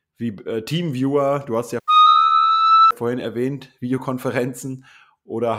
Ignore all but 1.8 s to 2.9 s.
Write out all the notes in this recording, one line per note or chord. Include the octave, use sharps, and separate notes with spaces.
D#6
E6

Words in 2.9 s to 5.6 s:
vorhin erwähnt, Videokonferenzen oder